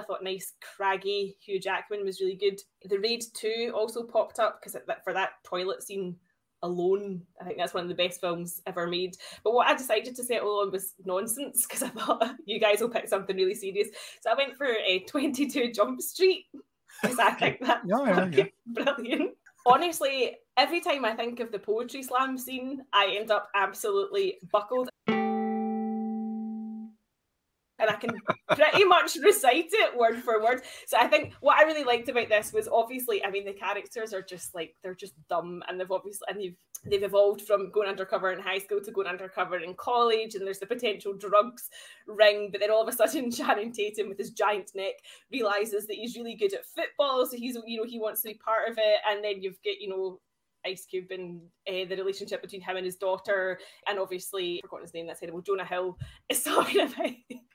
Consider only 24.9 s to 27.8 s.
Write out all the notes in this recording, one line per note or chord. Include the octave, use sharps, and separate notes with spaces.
A3 G4